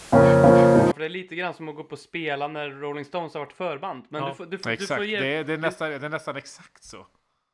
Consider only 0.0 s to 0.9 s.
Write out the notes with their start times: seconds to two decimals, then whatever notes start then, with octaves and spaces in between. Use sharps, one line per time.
0.12 F2 C#3 A#3 C#4
0.43 C#3 F3 A#3 C#4
0.74 A#2 F3 G#3 D#4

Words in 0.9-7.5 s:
för det är lite grann som att gå upp och spela när Rolling Stones har varit förband. Men Ja, du, får, du, får- Exakt, du får ge, det, är, det, är nästan, det är nästan exakt så.